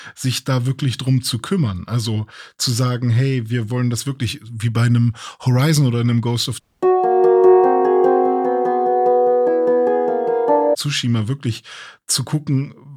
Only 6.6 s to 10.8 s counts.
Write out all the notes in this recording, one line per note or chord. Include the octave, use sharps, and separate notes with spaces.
F#4
A#3
A#3
F#4
C4
G#4
C4
C4
B3
B3
B3
B3
B3
E4
B3
G#4
A#3
A#3
D4